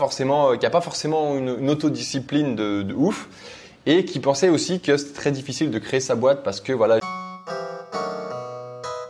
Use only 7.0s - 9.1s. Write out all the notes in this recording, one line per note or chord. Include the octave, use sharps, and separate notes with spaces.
F#3 F#5 C#6
E3 F3 G4
A2 D#3 F#3 C#4 D4 F#4
B2
B4 D#5 E5 G#5 C6